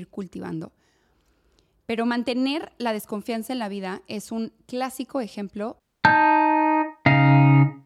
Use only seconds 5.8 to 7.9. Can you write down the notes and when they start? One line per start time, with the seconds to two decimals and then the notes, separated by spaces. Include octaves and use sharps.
6.05 D#4 A5 G6
7.06 C#3 D#4 F5